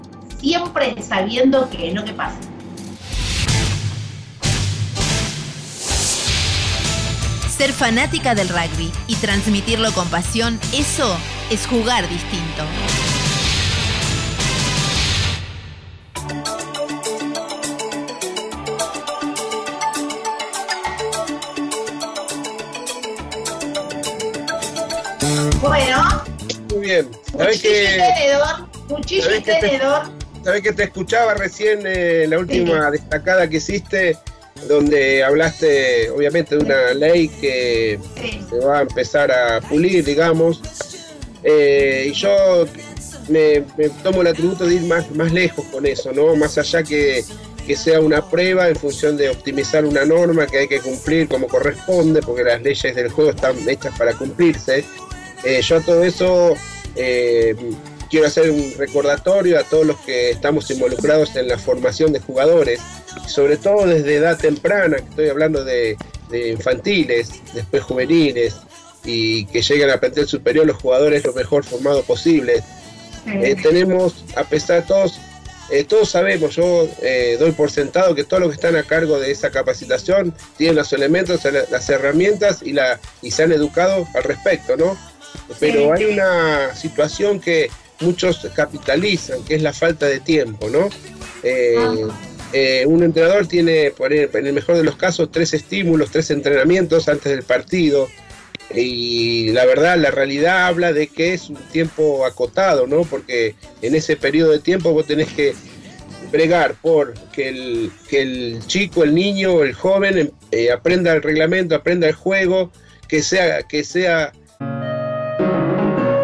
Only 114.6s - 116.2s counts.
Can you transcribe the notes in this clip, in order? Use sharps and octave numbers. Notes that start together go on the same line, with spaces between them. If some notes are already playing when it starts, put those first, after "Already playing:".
Already playing: A#2 C#3
D#5
D#3 F#3
C#3 E3
D#3 F#3
G#3
D#3 F#3
B2 D#3 C#5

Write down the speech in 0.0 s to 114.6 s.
siempre sabiendo qué es lo que pasa. Ser fanática del rugby y transmitirlo con pasión, eso es jugar distinto. ¿Sabes que, tenedor, tenedor. Sabes que te escuchaba recién eh, la última destacada que hiciste, donde hablaste obviamente de una ley que se va a empezar a pulir, digamos. Eh, y yo me, tomo el atributo de ir más, más lejos con eso, ¿no? Más allá que, que sea una prueba en función de optimizar una norma que hay que cumplir como corresponde, porque las leyes del juego están hechas para cumplirse. Eh, yo todo eso eh, quiero hacer un recordatorio a todos los que estamos involucrados en la formación de jugadores, sobre todo desde edad temprana, que estoy hablando de, infantiles, después juveniles, y que lleguen a plantel superior los jugadores lo mejor formados posible. Eh, tenemos, a pesar de todos, todos sabemos, yo doy por sentado que todos los que están a cargo de esa capacitación tienen los elementos, las herramientas y, la, y se han educado al respecto, ¿no? Pero hay una situación que muchos capitalizan, que es la falta de tiempo, ¿no? Eh, eh, un entrenador tiene, en el mejor de los casos, tres estímulos, tres entrenamientos antes del partido. Y la verdad, la realidad habla de que es un tiempo acotado, ¿no? Porque en ese periodo de tiempo vos tenés que bregar por que el, que el chico, el niño, el joven eh, aprenda el reglamento, aprenda el juego, que sea, que sea